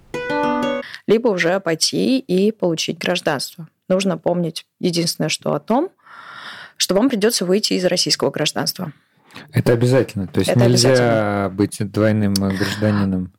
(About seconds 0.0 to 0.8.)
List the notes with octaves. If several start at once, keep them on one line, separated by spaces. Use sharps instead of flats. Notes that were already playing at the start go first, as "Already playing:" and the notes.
B4
D4
B3
C#5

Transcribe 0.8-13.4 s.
либо уже пойти и получить гражданство. Нужно помнить единственное, что о том, что вам придется выйти из российского гражданства. Это обязательно. То есть Это нельзя быть двойным гражданином.